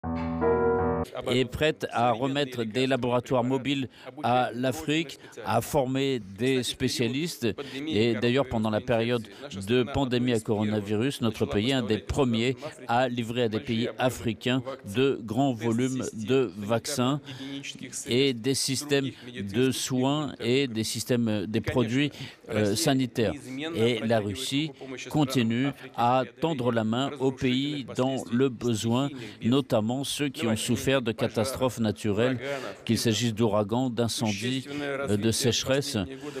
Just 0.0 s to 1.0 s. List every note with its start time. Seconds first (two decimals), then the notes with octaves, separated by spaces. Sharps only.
0.03 E2
0.41 B2 A#3 E4 A#4
0.78 E2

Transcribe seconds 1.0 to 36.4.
est prête à remettre des laboratoires mobiles à l'Afrique, à former des spécialistes. Et d'ailleurs, pendant la période de pandémie à coronavirus, notre pays est un des premiers à livrer à des pays africains de grands volumes de vaccins et des systèmes de soins et des systèmes des produits euh, sanitaires. Et la Russie continue à tendre la main aux pays dans le besoin, notamment ceux qui ont souffert de catastrophes naturelles, qu'il s'agisse d'ouragans, d'incendies, euh, de sécheresse.